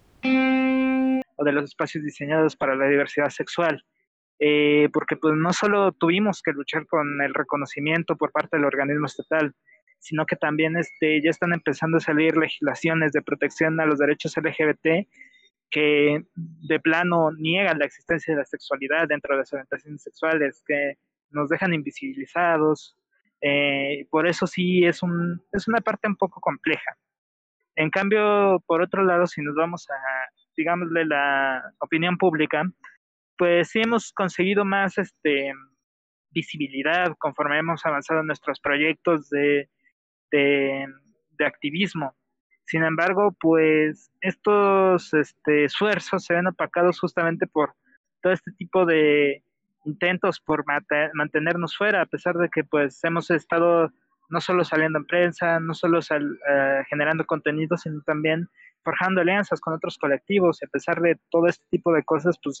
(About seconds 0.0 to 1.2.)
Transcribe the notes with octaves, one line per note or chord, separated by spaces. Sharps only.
C4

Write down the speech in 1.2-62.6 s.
o de los espacios diseñados para la diversidad sexual. Eh, porque pues no solo tuvimos que luchar con el reconocimiento por parte del organismo estatal, sino que también este, ya están empezando a salir legislaciones de protección a los derechos LGBT que de plano niegan la existencia de la sexualidad dentro de las orientaciones sexuales, que nos dejan invisibilizados. Eh, por eso sí es, un, es una parte un poco compleja. En cambio, por otro lado, si nos vamos a, digámosle, la opinión pública, pues sí hemos conseguido más este, visibilidad conforme hemos avanzado nuestros proyectos de, de, de activismo. Sin embargo, pues estos este, esfuerzos se ven opacados justamente por todo este tipo de, intentos por mantenernos fuera, a pesar de que pues hemos estado no solo saliendo en prensa, no solo eh, generando contenido, sino también forjando alianzas con otros colectivos y a pesar de todo este tipo de cosas, pues